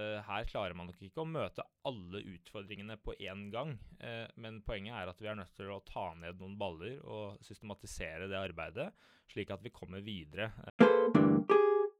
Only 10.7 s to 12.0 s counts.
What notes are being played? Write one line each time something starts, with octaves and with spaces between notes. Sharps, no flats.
A#3 G#4 A4 B4 C5
D2 G2 E3 A#3 D4
G4 G#4